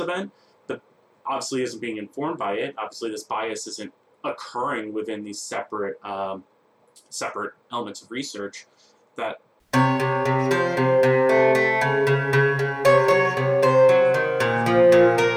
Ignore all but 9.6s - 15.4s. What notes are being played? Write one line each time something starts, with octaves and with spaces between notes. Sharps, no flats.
C3 C#5
C3
C3
F3 C5
C3
C3
A3
A3
C#3
C#3
C#3
C#3
C3 C#5
F#3 C#5
C3
C3 C5
F#3
D#3
A#2
F3
A#2
A#2 A#4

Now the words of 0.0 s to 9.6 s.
event, but obviously isn't being informed by it. Obviously, this bias isn't occurring within these separate um, separate elements of research that